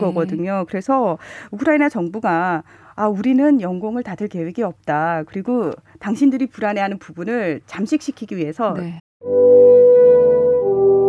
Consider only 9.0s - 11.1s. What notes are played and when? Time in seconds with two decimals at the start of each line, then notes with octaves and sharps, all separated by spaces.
9.22 G2 D3 G3 B3 B4
9.92 E2 D3 A3
10.62 E2 B2 G3 G4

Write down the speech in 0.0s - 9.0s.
거거든요. 그래서 우크라이나 정부가 아, 우리는 연공을 닫을 계획이 없다. 그리고 당신들이 불안해하는 부분을 잠식시키기 위해서 네.